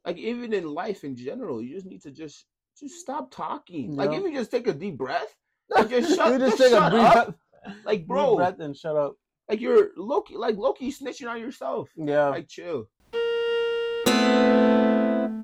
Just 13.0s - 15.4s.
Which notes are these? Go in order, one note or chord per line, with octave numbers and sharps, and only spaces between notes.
A#4
A3 B3 C4 E4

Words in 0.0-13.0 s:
like even in life in general, you just need to just just stop talking. Like Yeah. if you just take a deep breath, like just shut, You just take a breath- up. Like bro, breath and shut up. like you're Loki, like Loki snitching on yourself. Yeah, Like chill.